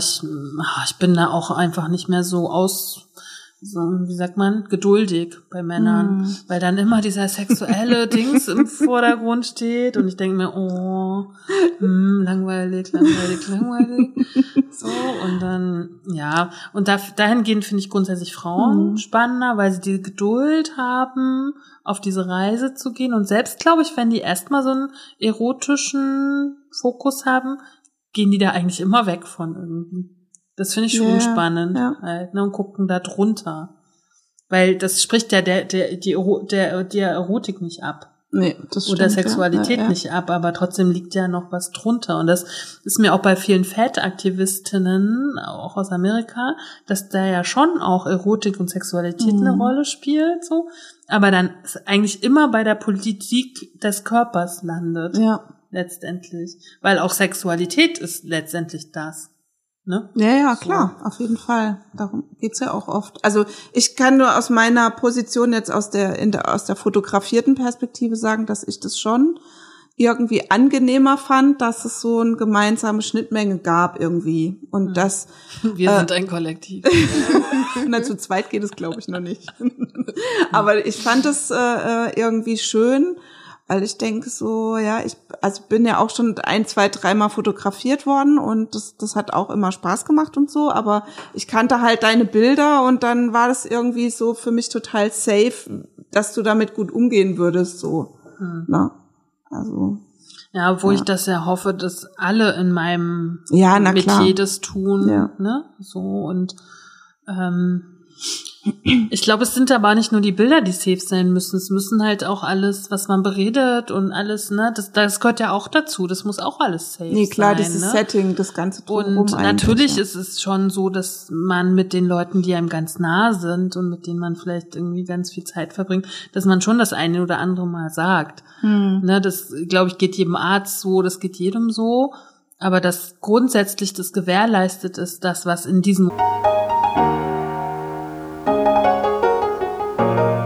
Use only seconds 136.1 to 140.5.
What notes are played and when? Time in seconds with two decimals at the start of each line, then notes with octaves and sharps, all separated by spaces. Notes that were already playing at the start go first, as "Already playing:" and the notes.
Already playing: G#2 A#3
136.18 F#5 A#5
136.44 D#5 G#5
136.69 A#5
136.84 G#5
136.95 D#2 D#3 A#3 F#5 A#5
138.46 C#2 C#3 G#3 D#5 G#5
138.65 D#5 G#5
138.76 G#5
138.84 C#5 F#5
139.03 G#4 C#5
139.23 F#4 A#4
139.42 G#4
139.61 F#4
139.80 G#4
139.98 A#2 F#3 A#3 G#4 C#5
140.17 A#4 D#5